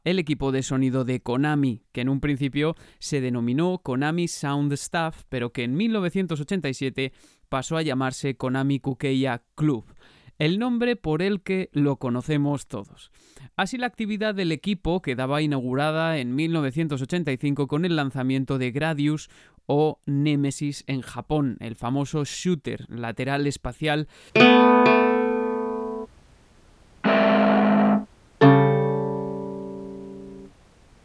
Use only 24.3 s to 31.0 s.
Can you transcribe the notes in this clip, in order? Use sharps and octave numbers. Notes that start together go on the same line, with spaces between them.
A3 B3
A3
G#3 C4 G#4 A#4 D5 E5
C#3 G3 A4